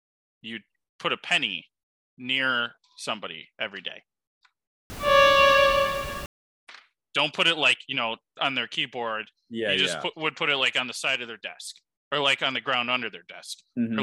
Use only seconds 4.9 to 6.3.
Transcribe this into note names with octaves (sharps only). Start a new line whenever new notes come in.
C#5 D5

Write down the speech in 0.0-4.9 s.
You put a penny near somebody every day.